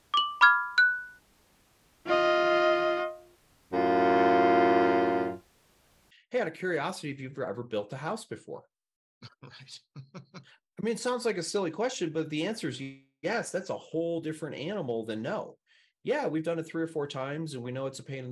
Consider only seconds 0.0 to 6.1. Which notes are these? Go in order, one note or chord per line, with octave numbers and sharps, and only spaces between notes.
D6 F#7
B5 D6 F6 G#6
F#6
F4 D#5
F#2 A2 F4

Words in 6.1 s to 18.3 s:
hey out of curiosity if you've ever built a house before right i mean it sounds like a silly question but the answer is yes, that's a whole different animal than no. Yeah, we've done it three or four times and we know it's a pain in